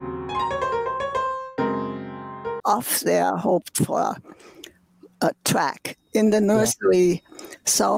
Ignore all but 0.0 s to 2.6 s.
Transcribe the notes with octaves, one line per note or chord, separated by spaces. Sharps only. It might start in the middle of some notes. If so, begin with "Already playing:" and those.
Already playing: D#2 C#3 F#3 C4
G#5
C6
A#5
C#5
C5
A#4
C5
C#5
C5
F#2 C#3 G#3 C4 A#4
A#4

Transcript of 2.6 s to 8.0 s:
off their hoped for uh, track? In the nursery, yeah. so